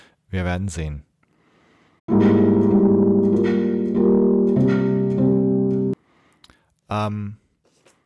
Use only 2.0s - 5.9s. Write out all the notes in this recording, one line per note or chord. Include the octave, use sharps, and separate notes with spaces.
G#2 G3 A#3 E4
G#2 G3 A#3 E4
G3 A#3 F4 A#4
G3 A#3 F4 A#4
C3 G3 C4
C3 G3 C4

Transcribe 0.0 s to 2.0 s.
Wir werden sehen.